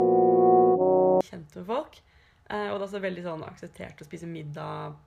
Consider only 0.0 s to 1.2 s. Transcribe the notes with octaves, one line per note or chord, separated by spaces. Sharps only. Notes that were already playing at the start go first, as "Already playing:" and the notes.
Already playing: A#2 F3 B3 F#4
F#2 D#3 F#3